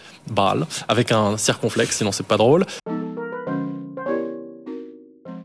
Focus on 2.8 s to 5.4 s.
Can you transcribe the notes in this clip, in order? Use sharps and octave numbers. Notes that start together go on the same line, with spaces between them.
F3 G#3 B3 D#4 A4
A4
A#4
B4
D3 F3 G#3 C#4 F#4 C5
C5
B3 E4 G4 A#4 C#5 D5
C4 D#4 F#4 A#4
F3 G#3 C4 C5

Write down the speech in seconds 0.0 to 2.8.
BAL, avec un circonflexe, sinon c'est pas drôle,